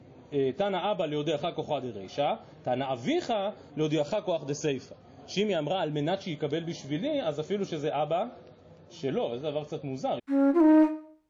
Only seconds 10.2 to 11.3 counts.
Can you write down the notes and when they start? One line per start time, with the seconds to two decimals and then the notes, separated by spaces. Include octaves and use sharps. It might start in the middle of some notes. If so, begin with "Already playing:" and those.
10.28 C#4
10.54 F4
10.60 D#4